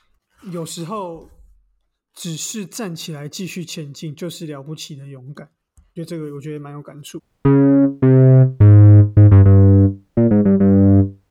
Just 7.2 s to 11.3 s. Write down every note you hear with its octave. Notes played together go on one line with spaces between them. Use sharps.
C#3
C3
G#2
G#2
G2
G2
A#2
G#2
G2
G2